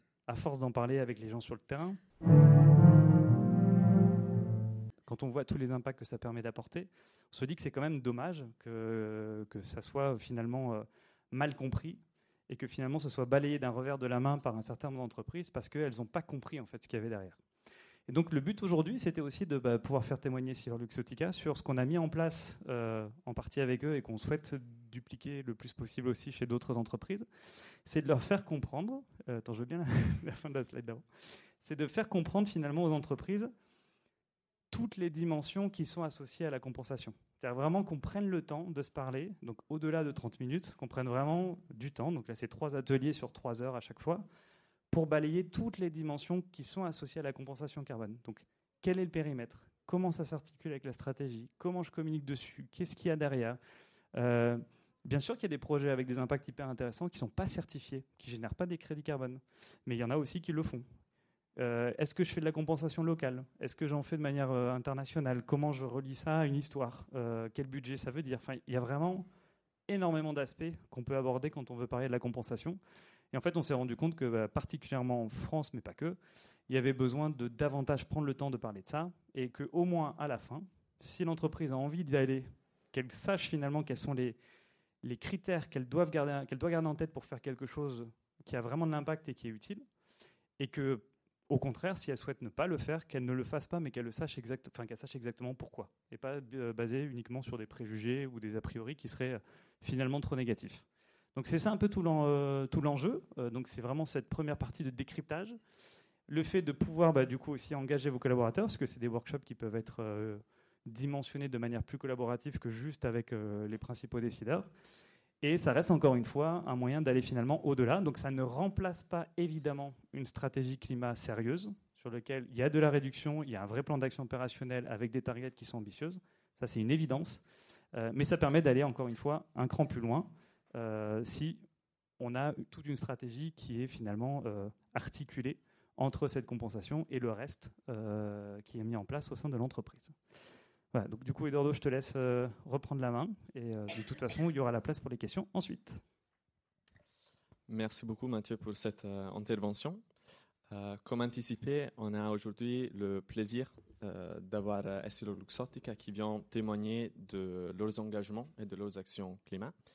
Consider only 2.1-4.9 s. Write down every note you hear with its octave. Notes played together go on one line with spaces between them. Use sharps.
A2 D3 E3
A2 D#3 F3
A#2 F3 G3
A2
A2